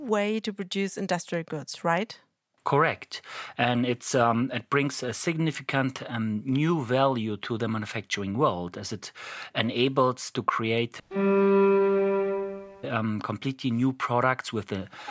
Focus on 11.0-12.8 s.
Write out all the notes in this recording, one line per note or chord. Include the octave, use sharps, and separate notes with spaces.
G3